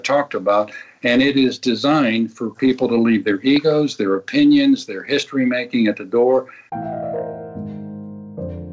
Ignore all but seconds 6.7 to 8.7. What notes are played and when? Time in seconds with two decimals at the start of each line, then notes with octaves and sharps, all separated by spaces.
6.72 E3 F5 G5
6.75 A2
6.82 E5 F#5
6.92 D#5 F5
7.03 D5 E5
7.13 A#4 C5
7.55 G#2 D#3
8.37 F2 D3 C5 D5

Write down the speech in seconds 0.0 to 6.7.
talked about, and it is designed for people to leave their egos, their opinions, their history making at the door.